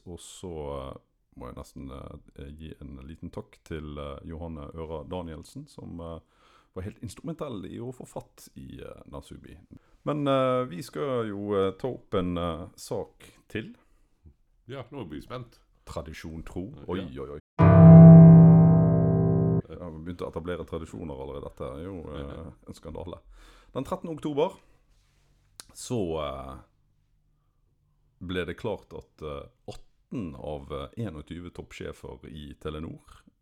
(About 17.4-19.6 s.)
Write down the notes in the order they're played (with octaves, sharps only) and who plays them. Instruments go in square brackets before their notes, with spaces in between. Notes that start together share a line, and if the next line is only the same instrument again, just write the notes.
[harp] C2 G2 A#2 E3